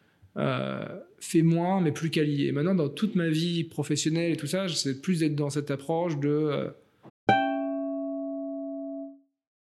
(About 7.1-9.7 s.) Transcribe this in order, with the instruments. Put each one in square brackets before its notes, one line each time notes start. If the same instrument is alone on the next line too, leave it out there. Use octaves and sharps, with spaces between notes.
[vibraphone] C#4 E5 [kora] G5